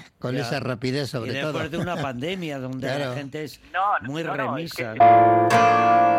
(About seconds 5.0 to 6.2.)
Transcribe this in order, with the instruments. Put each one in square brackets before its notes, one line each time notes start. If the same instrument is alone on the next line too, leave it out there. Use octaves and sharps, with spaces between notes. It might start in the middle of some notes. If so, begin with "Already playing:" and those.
Already playing: [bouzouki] A2 F3 A#3 D4
A2 F3 A#3 D4